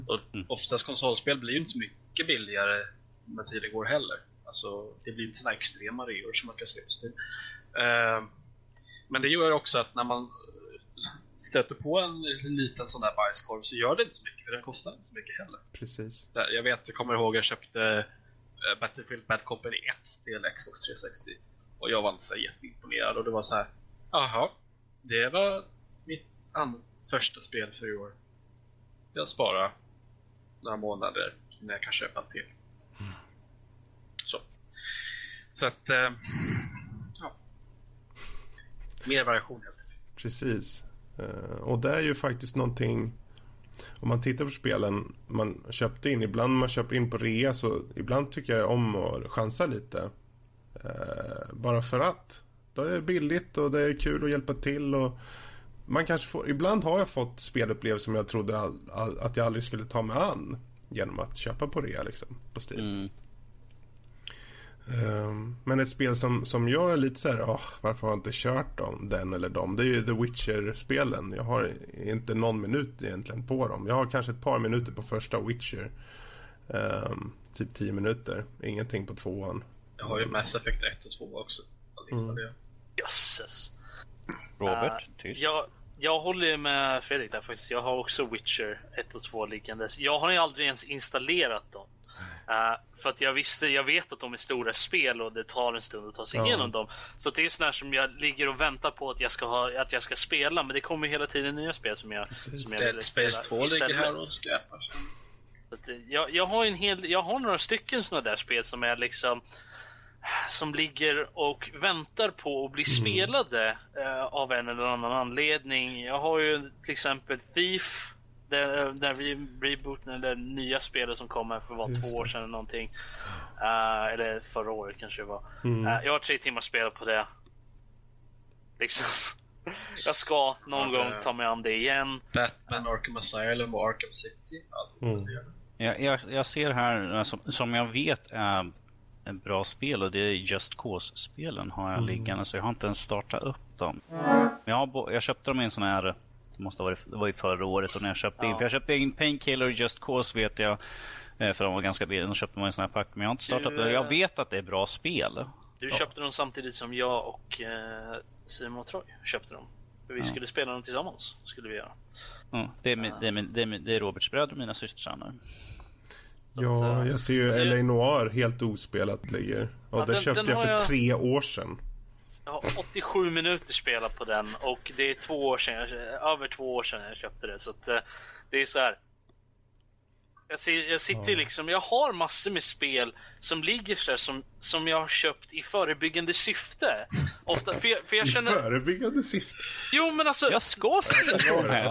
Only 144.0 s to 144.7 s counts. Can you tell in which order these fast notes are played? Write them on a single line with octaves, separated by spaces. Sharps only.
E3 D3 B3 C#4 A#3